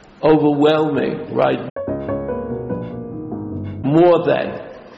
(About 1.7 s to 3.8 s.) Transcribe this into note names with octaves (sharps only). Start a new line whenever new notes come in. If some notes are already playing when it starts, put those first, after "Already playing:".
C#5
C#2 D#5
C#2 C#5
A#3 B4
B2 A#4
A#1 B4
A#3
D#3
G#2
G1